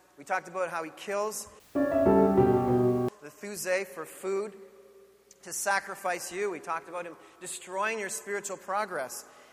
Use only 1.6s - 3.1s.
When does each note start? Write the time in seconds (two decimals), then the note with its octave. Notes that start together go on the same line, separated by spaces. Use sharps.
1.75 C#4 D5
1.91 E5
2.06 G3 A4
2.37 B2 G4
2.68 B2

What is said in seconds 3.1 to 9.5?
the Thuse for food to sacrifice you. We talked about Him destroying your spiritual progress.